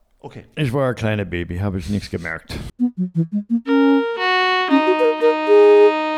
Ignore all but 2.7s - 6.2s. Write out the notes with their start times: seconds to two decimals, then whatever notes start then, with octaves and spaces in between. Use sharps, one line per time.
2.80 B3
2.97 F#3
3.15 E3
3.32 G#3
3.50 A#3
3.66 C#4 A#4
4.18 F#4
4.70 C#4 D#4
4.87 F#4
5.00 B4
5.04 A#4
5.21 D#4 A#4
5.48 G#4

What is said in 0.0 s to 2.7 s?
Okay. Ich war ein kleiner Baby, habe ich nichts gemerkt.